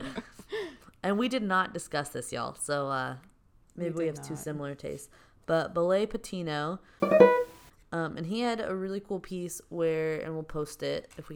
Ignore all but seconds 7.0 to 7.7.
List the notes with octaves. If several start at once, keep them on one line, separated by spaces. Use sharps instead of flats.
D5
D#5
B4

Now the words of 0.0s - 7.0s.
and we did not discuss this, y'all. So uh, maybe we, did have two similar tastes. But Belay Patino,